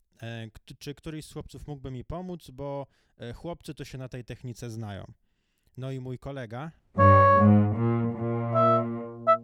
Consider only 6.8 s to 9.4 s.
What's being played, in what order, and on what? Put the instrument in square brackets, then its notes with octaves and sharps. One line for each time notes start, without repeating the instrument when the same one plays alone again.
[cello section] G2 [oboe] C#5
[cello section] G#2
A#2
A#2
[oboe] E5
E5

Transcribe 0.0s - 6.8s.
e, czy któryś z chłopców mógłby mi pomóc, bo e, chłopcy to się na tej technice znają. No i mój kolega